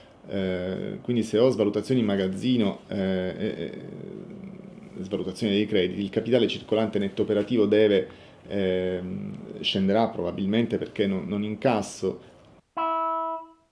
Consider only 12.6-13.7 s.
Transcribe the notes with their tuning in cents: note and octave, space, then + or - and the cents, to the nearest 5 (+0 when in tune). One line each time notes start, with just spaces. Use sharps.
E4 -15